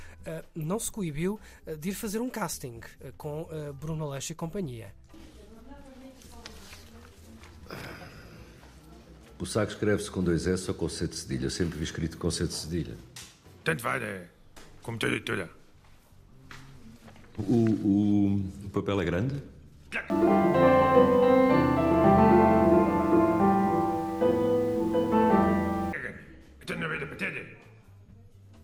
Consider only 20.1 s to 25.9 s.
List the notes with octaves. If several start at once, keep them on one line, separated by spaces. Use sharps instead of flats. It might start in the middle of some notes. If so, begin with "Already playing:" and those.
Already playing: G2 F3 D4 E4
F4
G3 G4
F2 D3 F3
C4 C5
D5
C4 C5
C4 C5
G2 F3 B3 B4
C4 C5
E2 C3 F3 D4 D5
E4
F3 F4
E2 C3 F3 G3 G4
A3 A4
F3 F4
E4
G2 E3
F3 F4
D4
E4
A2 F3 F4
G3 G4
G2 E3
A2 F3 B3 B4
A2 F3
B3 B4
A3 A4
F2 E3 G3 G4